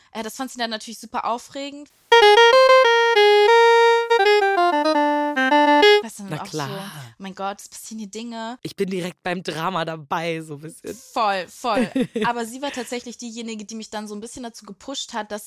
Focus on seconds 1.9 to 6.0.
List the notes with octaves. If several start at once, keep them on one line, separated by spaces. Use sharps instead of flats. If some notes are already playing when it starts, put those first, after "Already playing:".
A#4
G#4
A#4
C5
C5
A#4
G#4
A#4
A#4
G4
G#4
G4
F4
D4
D#4
D4
C4
D4
D4
G#4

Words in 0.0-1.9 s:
Äh, das fand sie dann natürlich super aufregend.